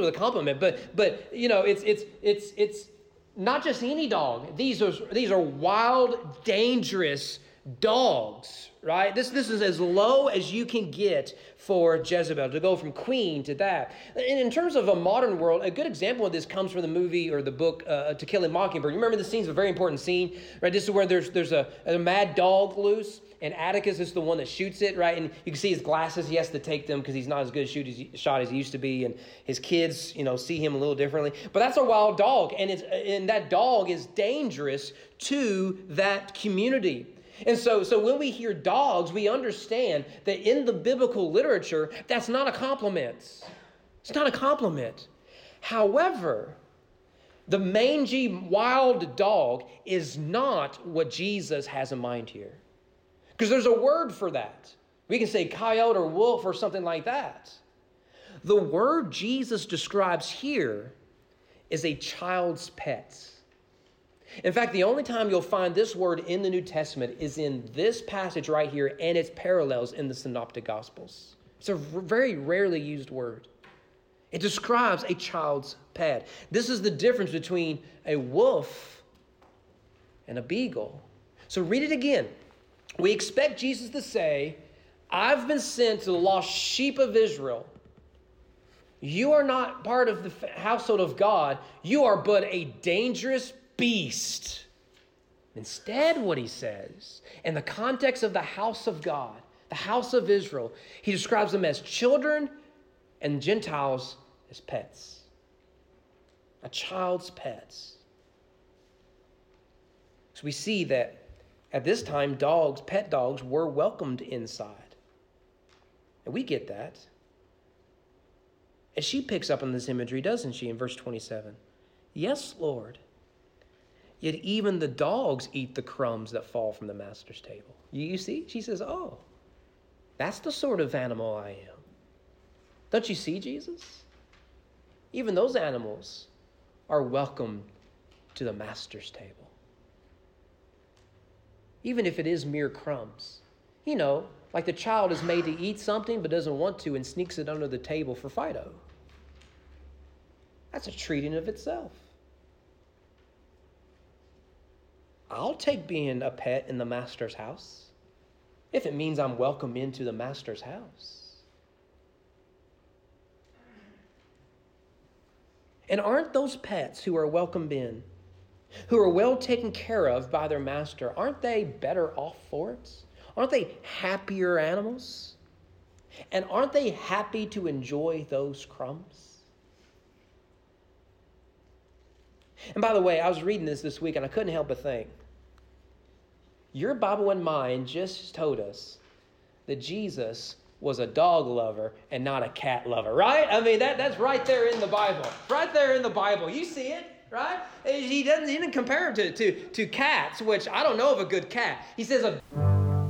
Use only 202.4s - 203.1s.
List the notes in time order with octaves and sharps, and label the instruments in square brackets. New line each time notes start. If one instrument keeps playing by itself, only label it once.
[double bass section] G2 D3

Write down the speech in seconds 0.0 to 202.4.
with a compliment, but, but you know, it's, it's, it's, it's not just any dog. These are, these are wild, dangerous dogs, right? This, this is as low as you can get for Jezebel to go from queen to that. And in terms of a modern world, a good example of this comes from the movie or the book uh, To Kill a Mockingbird. You remember the scene's a very important scene, right? This is where there's, there's a, a mad dog loose and Atticus is the one that shoots it, right? And you can see his glasses. He has to take them because he's not as good a shoot as, shot as he used to be, and his kids, you know, see him a little differently. But that's a wild dog, and it's and that dog is dangerous to that community. And so, so when we hear dogs, we understand that in the biblical literature, that's not a compliment. It's not a compliment. However, the mangy wild dog is not what Jesus has in mind here. Because there's a word for that. We can say coyote or wolf or something like that. The word Jesus describes here is a child's pet. In fact, the only time you'll find this word in the New Testament is in this passage right here and its parallels in the Synoptic Gospels. It's a very rarely used word. It describes a child's pet. This is the difference between a wolf and a beagle. So read it again. We expect Jesus to say, I've been sent to the lost sheep of Israel. You are not part of the household of God. You are but a dangerous beast. Instead, what he says, in the context of the house of God, the house of Israel, he describes them as children and Gentiles as pets. A child's pets. So we see that at this time, dogs, pet dogs, were welcomed inside. And we get that. And she picks up on this imagery, doesn't she, in verse 27? Yes, Lord. Yet even the dogs eat the crumbs that fall from the master's table. You, see? She says, Oh, that's the sort of animal I am. Don't you see, Jesus? Even those animals are welcome to the master's table. Even if it is mere crumbs. You know, like the child is made to eat something but doesn't want to and sneaks it under the table for Fido. That's a treating of itself. I'll take being a pet in the master's house if it means I'm welcome into the master's house. And aren't those pets who are welcomed in, who are well taken care of by their master, aren't they better off for it? Aren't they happier animals? And aren't they happy to enjoy those crumbs? And by the way, I was reading this this week and I couldn't help but think your Bible and mine just told us that Jesus was a dog lover and not a cat lover, right? I mean, that, that's right there in the Bible. Right there in the Bible. You see it, right? He doesn't didn't compare him to, to, to cats, which I don't know of a good cat. He says a